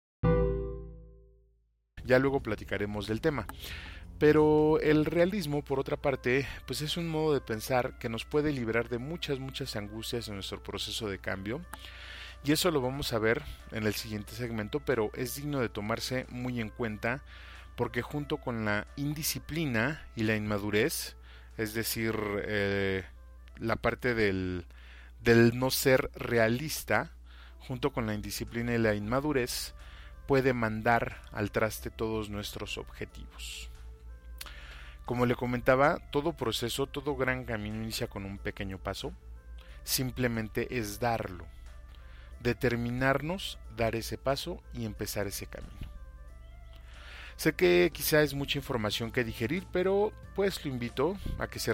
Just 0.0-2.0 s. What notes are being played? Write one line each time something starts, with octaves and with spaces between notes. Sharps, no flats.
A1 C3 E3 G4 B4 C6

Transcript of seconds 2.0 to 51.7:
Ya luego platicaremos del tema. Pero el realismo, por otra parte, pues es un modo de pensar que nos puede liberar de muchas, muchas angustias en nuestro proceso de cambio. Y eso lo vamos a ver en el siguiente segmento, pero es digno de tomarse muy en cuenta porque junto con la indisciplina y la inmadurez, es decir, eh, la parte del, del no ser realista, junto con la indisciplina y la inmadurez, puede mandar al traste todos nuestros objetivos. Como le comentaba, todo proceso, todo gran camino inicia con un pequeño paso, simplemente es darlo, determinarnos, dar ese paso y empezar ese camino. Sé que quizá es mucha información que digerir, pero pues lo invito a que se